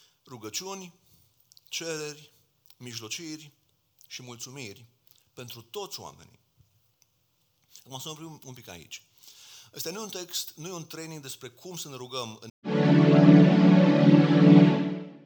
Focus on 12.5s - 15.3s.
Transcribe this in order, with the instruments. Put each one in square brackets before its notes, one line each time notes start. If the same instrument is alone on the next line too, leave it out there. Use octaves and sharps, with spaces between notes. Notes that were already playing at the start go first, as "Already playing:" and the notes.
[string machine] D3 E3 F#3 A3 C#4 D4